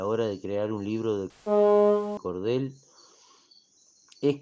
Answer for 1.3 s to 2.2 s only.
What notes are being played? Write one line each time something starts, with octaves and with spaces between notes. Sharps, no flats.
G#3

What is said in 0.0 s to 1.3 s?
hora de crear un libro de